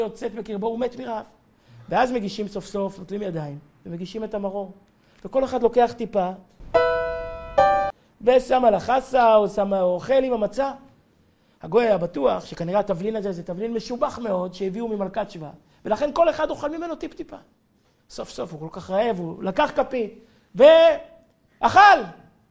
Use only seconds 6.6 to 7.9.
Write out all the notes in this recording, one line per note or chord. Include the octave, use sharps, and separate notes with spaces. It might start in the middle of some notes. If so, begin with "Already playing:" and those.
B4 E5
D5 G5